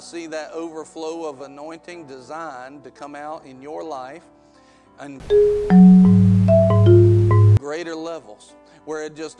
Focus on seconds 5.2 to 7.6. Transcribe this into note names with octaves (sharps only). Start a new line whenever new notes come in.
G#4
F#3
G#2
E5
G#2
F4
G#2